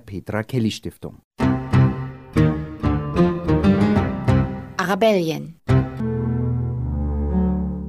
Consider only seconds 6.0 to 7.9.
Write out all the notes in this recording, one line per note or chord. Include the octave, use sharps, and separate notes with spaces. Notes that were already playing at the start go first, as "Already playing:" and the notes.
Already playing: E2 B2 A3
D2
F#3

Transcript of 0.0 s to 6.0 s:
Petra Kelly Stiftung. Arabellien.